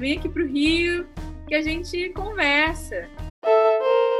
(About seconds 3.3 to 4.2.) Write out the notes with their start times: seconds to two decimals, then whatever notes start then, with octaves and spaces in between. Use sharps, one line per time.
3.44 A4 E5
3.81 A#4 C5